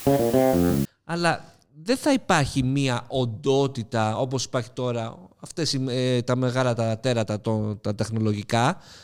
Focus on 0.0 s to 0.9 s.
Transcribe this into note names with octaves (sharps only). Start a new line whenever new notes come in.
C#3
A#2
C3
F2
C#2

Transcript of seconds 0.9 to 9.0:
Αλλά δεν θα υπάρχει μία οντότητα όπως υπάρχει τώρα αυτές οι, ε, τα μεγάλα τα τέρατα το- τα τεχνολογικά